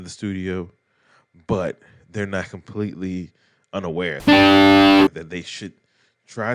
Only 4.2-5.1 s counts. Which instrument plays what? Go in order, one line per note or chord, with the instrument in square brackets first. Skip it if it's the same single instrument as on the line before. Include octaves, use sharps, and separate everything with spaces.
[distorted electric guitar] D4 G4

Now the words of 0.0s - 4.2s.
the studio, but they're not completely unaware